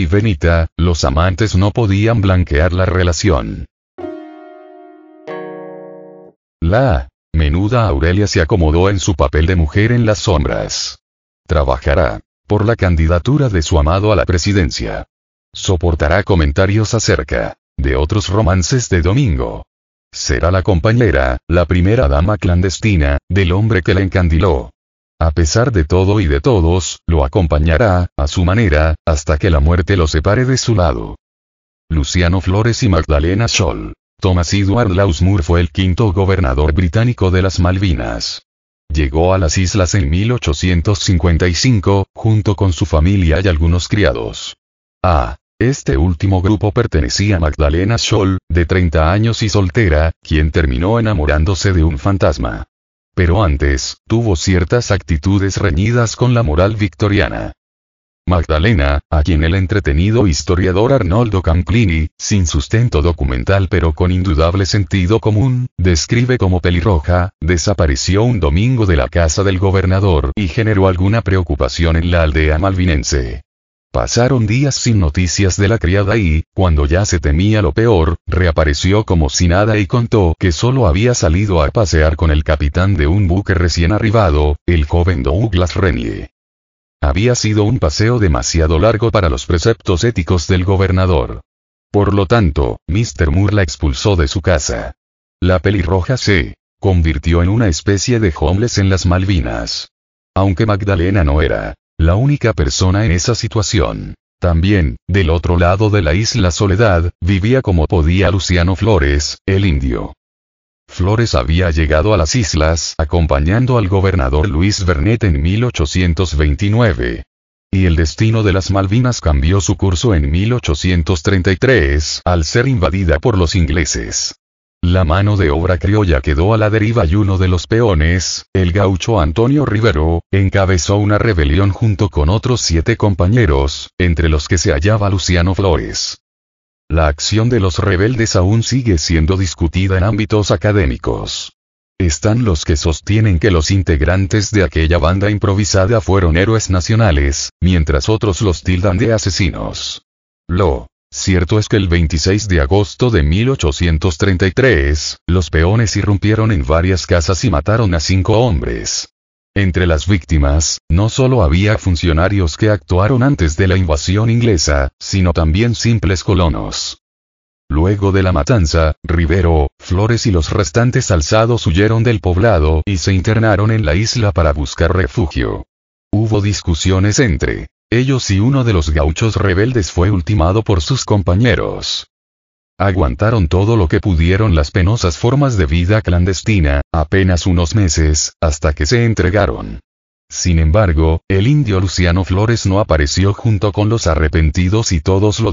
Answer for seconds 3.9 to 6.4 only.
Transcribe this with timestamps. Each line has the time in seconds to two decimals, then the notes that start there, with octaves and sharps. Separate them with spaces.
3.98 D#4 F4 F#4
5.28 D#3 F#3 C#5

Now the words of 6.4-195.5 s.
La menuda Aurelia se acomodó en su papel de mujer en las sombras. Trabajará por la candidatura de su amado a la presidencia. Soportará comentarios acerca de otros romances de Domingo. Será la compañera, la primera dama clandestina, del hombre que la encandiló. A pesar de todo y de todos, lo acompañará, a su manera, hasta que la muerte lo separe de su lado. Luciano Flores y Magdalena Scholl. Thomas Edward Lausmur fue el quinto gobernador británico de las Malvinas. Llegó a las islas en 1855, junto con su familia y algunos criados. A este último grupo pertenecía a Magdalena Scholl, de 30 años y soltera, quien terminó enamorándose de un fantasma pero antes, tuvo ciertas actitudes reñidas con la moral victoriana. Magdalena, a quien el entretenido historiador Arnoldo Camplini, sin sustento documental pero con indudable sentido común, describe como pelirroja, desapareció un domingo de la casa del gobernador y generó alguna preocupación en la aldea malvinense. Pasaron días sin noticias de la criada y, cuando ya se temía lo peor, reapareció como si nada y contó que solo había salido a pasear con el capitán de un buque recién arribado, el joven Douglas Renier. Había sido un paseo demasiado largo para los preceptos éticos del gobernador. Por lo tanto, Mr. Moore la expulsó de su casa. La pelirroja se convirtió en una especie de homeless en las Malvinas. Aunque Magdalena no era la única persona en esa situación. También, del otro lado de la isla Soledad, vivía como podía Luciano Flores, el indio. Flores había llegado a las islas acompañando al gobernador Luis Bernet en 1829. Y el destino de las Malvinas cambió su curso en 1833 al ser invadida por los ingleses. La mano de obra criolla quedó a la deriva y uno de los peones, el gaucho Antonio Rivero, encabezó una rebelión junto con otros siete compañeros, entre los que se hallaba Luciano Flores. La acción de los rebeldes aún sigue siendo discutida en ámbitos académicos. Están los que sostienen que los integrantes de aquella banda improvisada fueron héroes nacionales, mientras otros los tildan de asesinos. Lo Cierto es que el 26 de agosto de 1833, los peones irrumpieron en varias casas y mataron a cinco hombres. Entre las víctimas, no solo había funcionarios que actuaron antes de la invasión inglesa, sino también simples colonos. Luego de la matanza, Rivero, Flores y los restantes alzados huyeron del poblado y se internaron en la isla para buscar refugio. Hubo discusiones entre ellos y uno de los gauchos rebeldes fue ultimado por sus compañeros. Aguantaron todo lo que pudieron las penosas formas de vida clandestina, apenas unos meses, hasta que se entregaron. Sin embargo, el indio Luciano Flores no apareció junto con los arrepentidos y todos lo